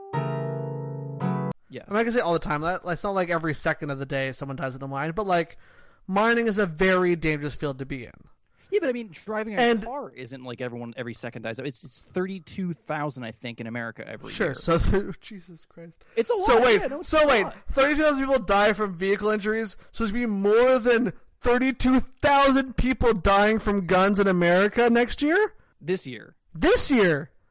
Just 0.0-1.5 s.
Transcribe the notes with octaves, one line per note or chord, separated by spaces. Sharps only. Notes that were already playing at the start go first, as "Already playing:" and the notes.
Already playing: G4 G5
C#3 E3 A3 A#4 A#5
C#3 F#3 A3 B4 B5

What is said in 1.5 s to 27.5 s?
yes. I'm not gonna say all the time. That, it's not like every second of the day someone dies in a mine, but like mining is a very dangerous field to be in. yeah, but I mean, driving a And- car isn't like everyone every second dies. It's it's thirty-two thousand, I think, in America every Sure. year. Sure. So Jesus Christ. It's a lot, So wait. yeah, so wait. lot. Thirty-two thousand people die from vehicle injuries. So there's be more than thirty-two thousand people dying from guns in America next year. this year, This year.